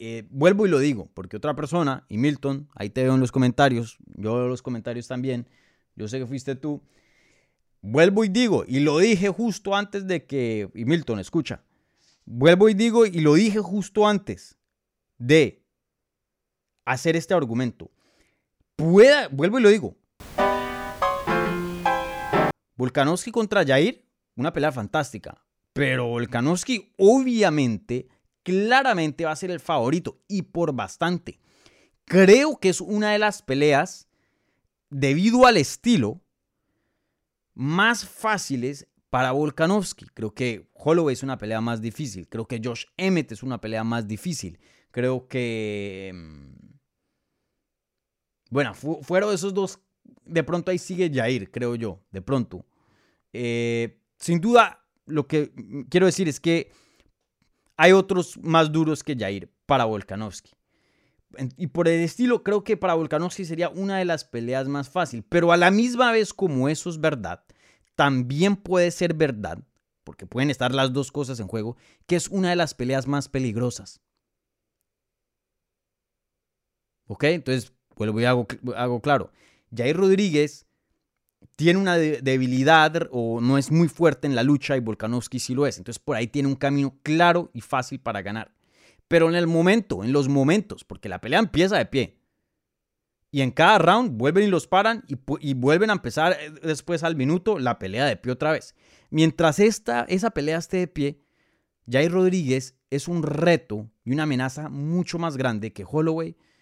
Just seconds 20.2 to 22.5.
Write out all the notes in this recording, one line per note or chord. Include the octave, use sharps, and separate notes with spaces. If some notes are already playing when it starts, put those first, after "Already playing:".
B3 G4 D5 D#5 F#5
C#5 F#5 C6 D#6
E3 A3 F4 C5
F3
E4 C5 G5 G#5
D3 E3 F#3 A3 C4 D#4